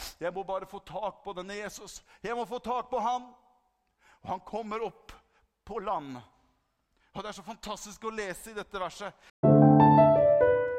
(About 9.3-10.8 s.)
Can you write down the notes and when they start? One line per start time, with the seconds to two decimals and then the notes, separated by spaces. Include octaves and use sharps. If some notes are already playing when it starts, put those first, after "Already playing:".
9.43 D3 A3 C4 E5
9.62 G5
9.80 A5
9.98 E5
10.16 D5
10.41 B4